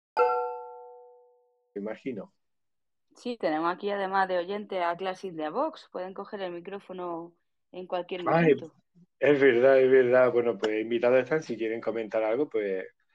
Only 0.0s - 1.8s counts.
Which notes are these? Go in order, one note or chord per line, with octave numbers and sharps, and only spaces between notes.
B4 F#5 A5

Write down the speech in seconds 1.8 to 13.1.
imagino. Sí, tenemos aquí además de oyente a Classic de Vox. Pueden coger el micrófono en cualquier momento. es verdad, es verdad. Bueno, pues invitados están. Si quieren comentar algo, pues